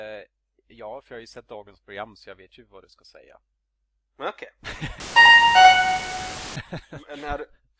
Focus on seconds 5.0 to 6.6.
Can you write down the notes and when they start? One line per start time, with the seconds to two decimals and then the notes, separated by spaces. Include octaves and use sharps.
5.16 A#5
5.55 F#5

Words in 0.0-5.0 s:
Eh, ja, för jag har ju sett dagens program så jag vet ju vad du ska säga. Men Okej.